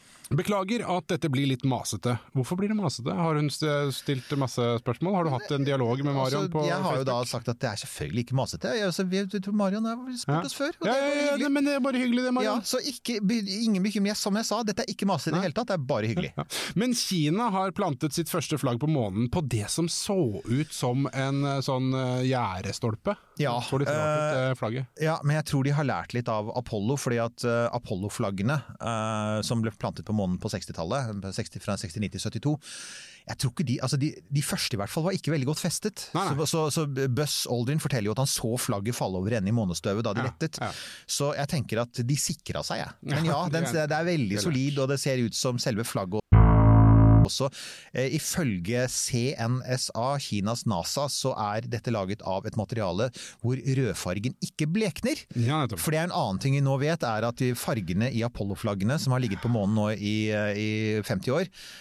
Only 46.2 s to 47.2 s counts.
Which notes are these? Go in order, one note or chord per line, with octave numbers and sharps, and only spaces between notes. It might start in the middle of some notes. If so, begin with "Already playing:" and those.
A1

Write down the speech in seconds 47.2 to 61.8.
også. Eh, ifølge CNSA, Kinas NASA, så er dette laget av et materiale hvor rødfargen ikke blekner. Ja. For det er en annen ting vi nå vet, er at fargene i Apollo-flaggene, som har ligget på månen nå i, i 50 år,